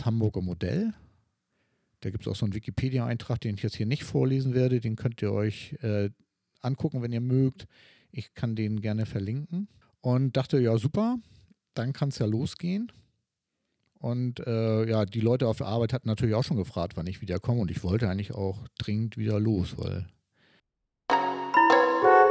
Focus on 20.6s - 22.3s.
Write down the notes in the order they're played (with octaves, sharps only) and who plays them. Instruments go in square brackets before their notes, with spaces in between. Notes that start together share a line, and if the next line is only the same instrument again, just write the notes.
[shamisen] C#3 F#3 A#5
[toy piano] E4 B5
[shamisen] C4 C#5 [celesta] B4
[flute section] F#4 A4 [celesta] G#4 C5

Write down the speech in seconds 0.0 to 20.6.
Hamburger Modell. Da gibt es auch so einen Wikipedia-Eintrag, den ich jetzt hier nicht vorlesen werde. Den könnt ihr euch äh, angucken, wenn ihr mögt. Ich kann den gerne verlinken. Und dachte, ja, super, dann kann es ja losgehen. Und äh, ja, die Leute auf der Arbeit hatten natürlich auch schon gefragt, wann ich wieder komme. Und ich wollte eigentlich auch dringend wieder los, weil